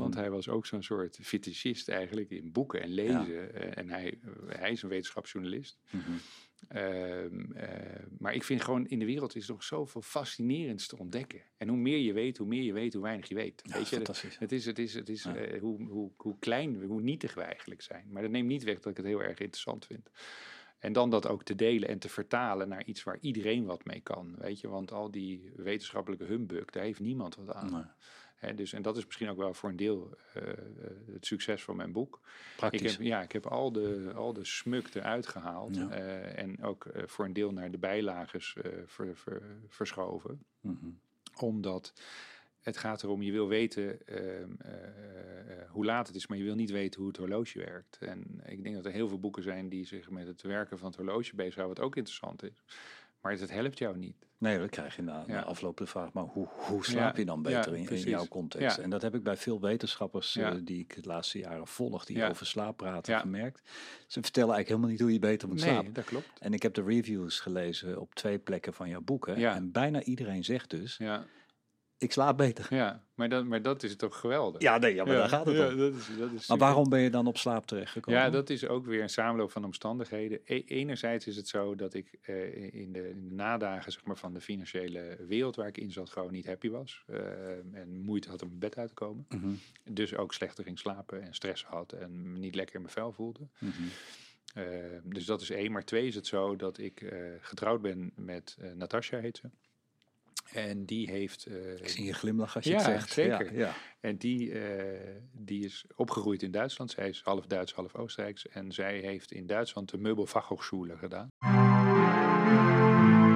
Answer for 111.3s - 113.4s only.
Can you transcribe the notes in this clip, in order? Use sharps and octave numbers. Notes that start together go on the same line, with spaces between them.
B2 G3 C6
D3 F3 G#3
C3 F3 A3 C6
A2 E3 A3